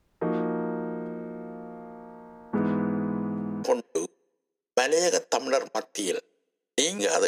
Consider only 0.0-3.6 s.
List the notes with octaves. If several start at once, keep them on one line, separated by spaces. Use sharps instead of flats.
F3 A#3 D#4 F#4
G#2 E3 G#3 B3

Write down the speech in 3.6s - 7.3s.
கொண்டு மலையக தமிழர் மத்தியில் நீங்காத